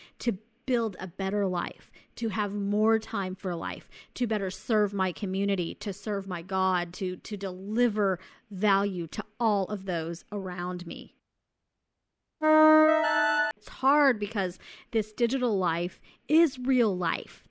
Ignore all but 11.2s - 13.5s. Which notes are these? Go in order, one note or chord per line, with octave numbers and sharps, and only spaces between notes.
D#4
E5
A5 F#6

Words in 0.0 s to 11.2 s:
to build a better life, to have more time for life, to better serve my community, to serve my God, to to deliver value to all of those around me.